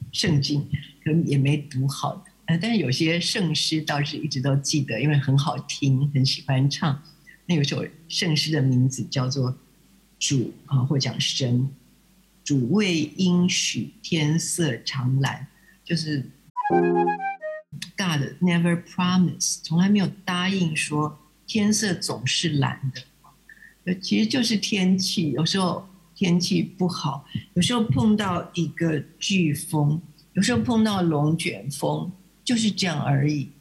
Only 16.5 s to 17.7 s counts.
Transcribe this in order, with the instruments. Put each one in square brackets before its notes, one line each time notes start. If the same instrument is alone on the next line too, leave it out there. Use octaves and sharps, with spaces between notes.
[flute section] B5
G#5
[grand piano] F3 C4 F4 G#4 [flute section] G5
[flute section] G#5
G#5
G#5
G5
D#5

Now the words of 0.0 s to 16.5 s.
圣经，可能也没读好。但是有些圣诗倒是一直都记得，因为很好听，很喜欢唱。那有首圣诗的名字叫做“主”啊，或讲神。主为应许天色常蓝，就是